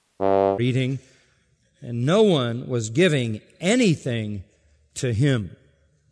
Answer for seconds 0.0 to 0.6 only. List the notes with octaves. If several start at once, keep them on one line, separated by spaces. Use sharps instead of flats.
G2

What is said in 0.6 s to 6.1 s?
eating, and no one was giving anything to him.